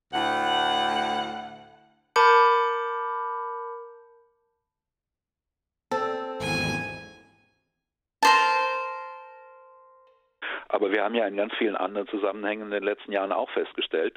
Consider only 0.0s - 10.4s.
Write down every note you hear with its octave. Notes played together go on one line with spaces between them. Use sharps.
D2 A2 F#5
A#4 A5 B5 D6 G6 C#7
C4 A4
G#1 E2 G#5
A#4 C5 A5